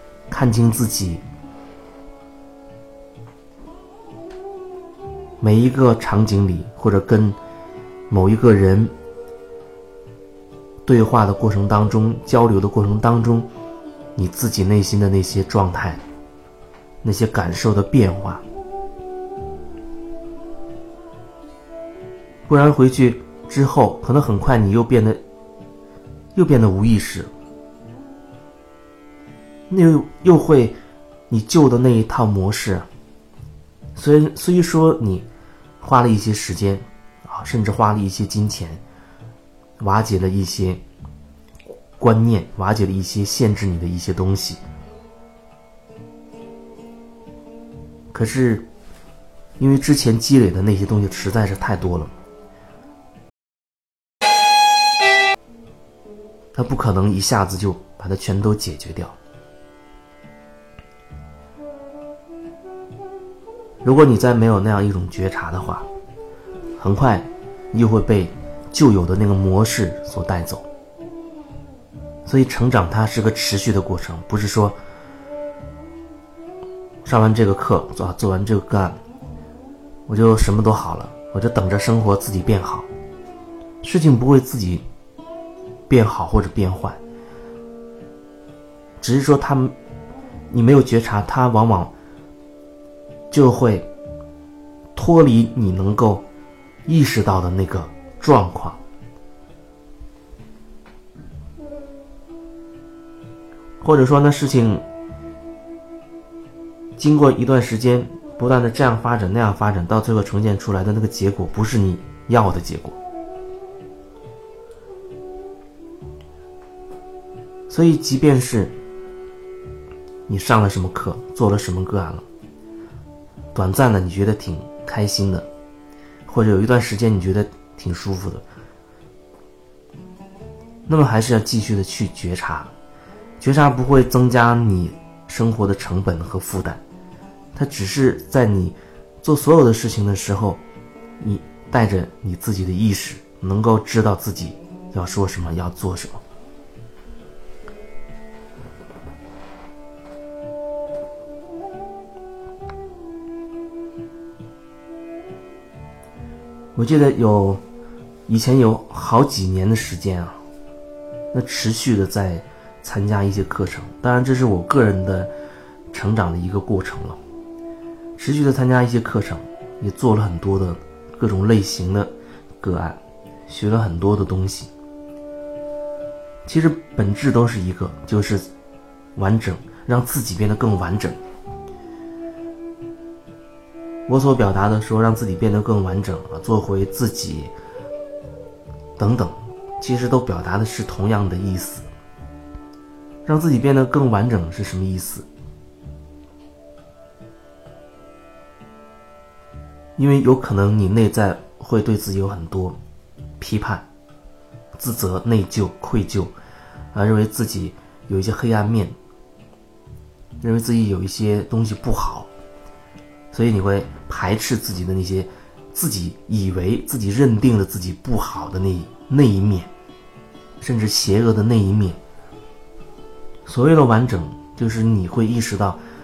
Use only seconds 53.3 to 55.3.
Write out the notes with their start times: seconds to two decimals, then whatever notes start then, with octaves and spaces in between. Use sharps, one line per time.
54.21 G#5
55.00 G4 E5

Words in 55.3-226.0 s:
他不可能一下子就把它全都解决掉。如果你再没有那样一种觉察的话，很快又会被旧有的那个模式所带走。所以，成长它是个持续的过程，不是说上完这个课做做完这个个案，我就什么都好了，我就等着生活自己变好，事情不会自己。变好或者变坏，只是说他们，你没有觉察，他往往就会脱离你能够意识到的那个状况，或者说那事情经过一段时间不断的这样发展那样发展，到最后呈现出来的那个结果不是你要的结果。所以，即便是你上了什么课，做了什么个案了，短暂的你觉得挺开心的，或者有一段时间你觉得挺舒服的，那么还是要继续的去觉察，觉察不会增加你生活的成本和负担，它只是在你做所有的事情的时候，你带着你自己的意识，能够知道自己要说什么，要做什么。我记得有以前有好几年的时间啊，那持续的在参加一些课程。当然，这是我个人的成长的一个过程了。持续的参加一些课程，也做了很多的各种类型的个案，学了很多的东西。其实本质都是一个，就是完整，让自己变得更完整。我所表达的说，让自己变得更完整啊，做回自己，等等，其实都表达的是同样的意思。让自己变得更完整是什么意思？因为有可能你内在会对自己有很多批判、自责、内疚、愧疚，啊，认为自己有一些黑暗面，认为自己有一些东西不好。所以你会排斥自己的那些，自己以为自己认定了自己不好的那那一面，甚至邪恶的那一面。所谓的完整，就是你会意识到，